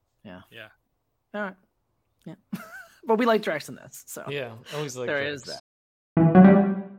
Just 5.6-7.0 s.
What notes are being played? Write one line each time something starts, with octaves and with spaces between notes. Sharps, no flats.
E3
F#3
G3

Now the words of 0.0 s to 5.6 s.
Yeah. Yeah. All right. Yeah. but we like Drax in this. So Yeah, always like there is Drax.